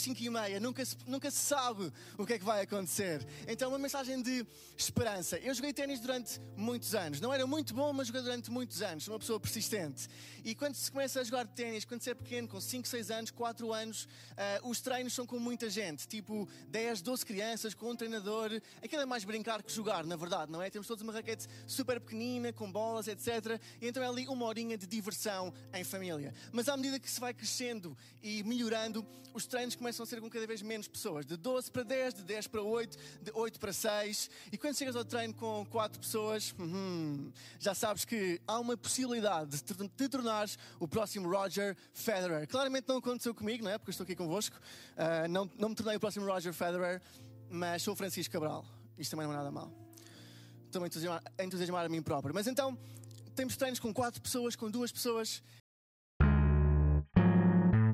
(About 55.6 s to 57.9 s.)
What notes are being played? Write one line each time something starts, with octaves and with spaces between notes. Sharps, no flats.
D2 G#3
G#2 F3 F#3
A2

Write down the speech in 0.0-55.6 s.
5 e meia. Nunca se, nunca se sabe o que é que vai acontecer. Então, uma mensagem de esperança. Eu joguei ténis durante muitos anos. Não era muito bom, mas joguei durante muitos anos. Sou uma pessoa persistente. E quando se começa a jogar ténis, quando se é pequeno, com 5, 6 anos, 4 anos, uh, os treinos são com muita gente. Tipo 10, 12 crianças, com um treinador. Aquilo é mais brincar que jogar, na verdade, não é? Temos todos uma raquete super pequenina, com bolas, etc. E então é ali uma horinha de diversão em família. Mas à medida que se vai crescendo e melhorando, os treinos começam a ser com cada vez menos pessoas. De 12 para 10, de 10 para 8, de 8 para 6. E quando chegas ao treino com 4 pessoas, hum, já sabes que há uma possibilidade de te tornares o próximo Roger Federer. Claramente não aconteceu comigo, não é? Porque estou aqui convosco. Uh, não, não me tornei o próximo Roger Federer, mas sou Francisco Cabral. Isto também não é nada mal. Estou a entusiasmar a mim próprio. Mas então, temos treinos com quatro pessoas, com duas pessoas,